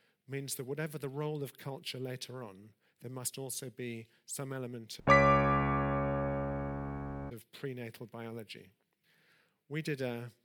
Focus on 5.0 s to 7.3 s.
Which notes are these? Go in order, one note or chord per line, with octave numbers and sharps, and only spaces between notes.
C#2 C#5 D6 B6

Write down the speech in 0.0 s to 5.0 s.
means that whatever the role of culture later on, there must also be some element